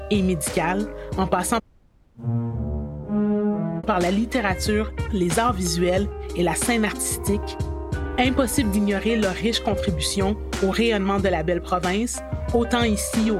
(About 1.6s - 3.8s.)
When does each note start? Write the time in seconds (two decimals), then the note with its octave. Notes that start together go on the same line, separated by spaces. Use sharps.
2.19 A#2
2.55 D2
3.06 G#3
3.52 E3